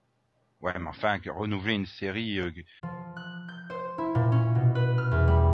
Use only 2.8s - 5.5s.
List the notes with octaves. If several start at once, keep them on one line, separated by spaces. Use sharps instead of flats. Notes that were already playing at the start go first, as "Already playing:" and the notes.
F3
F#6
G6
C5
E4
A#2
C#4
B2
B4
F6
E2
G3